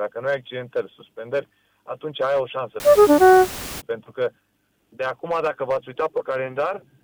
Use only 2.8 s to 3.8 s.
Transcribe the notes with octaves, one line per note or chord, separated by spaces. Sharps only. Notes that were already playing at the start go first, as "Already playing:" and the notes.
D5
G#4
D4
F#4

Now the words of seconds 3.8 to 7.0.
Pentru că de acum, dacă v-ați uitat pe calendar,